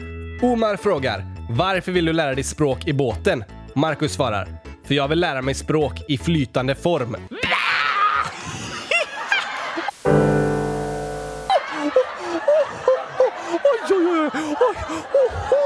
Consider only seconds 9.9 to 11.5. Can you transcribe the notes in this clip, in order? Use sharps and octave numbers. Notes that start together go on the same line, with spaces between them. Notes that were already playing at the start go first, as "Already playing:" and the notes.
G#1 D3 G4 B4